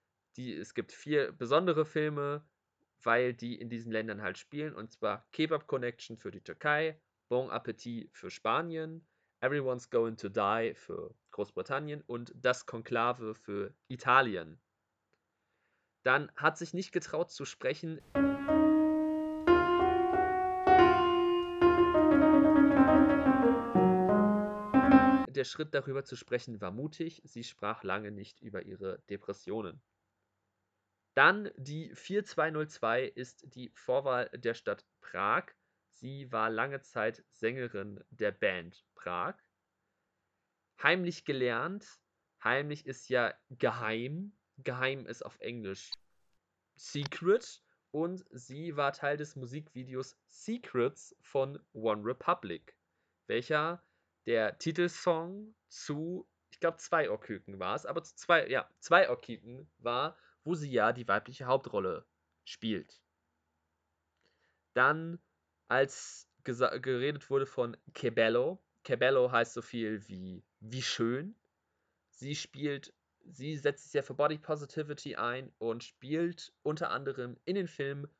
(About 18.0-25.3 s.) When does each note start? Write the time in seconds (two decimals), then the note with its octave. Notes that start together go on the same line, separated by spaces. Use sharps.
18.15 C#4
18.48 D#4
19.47 F4
19.79 F#4
20.13 F#4
20.67 F#4
20.79 F4
21.61 F4
21.78 F4
21.94 D#4
22.11 C#4
22.22 D#4
22.33 C#4
22.44 D#4
22.56 C#4
22.71 C#4
22.77 C4
22.88 D#4
22.93 C#4
23.09 C#4
23.26 C4
23.42 A#3
23.75 F#3
24.09 G#3
24.74 C4
24.83 C#4
24.91 C4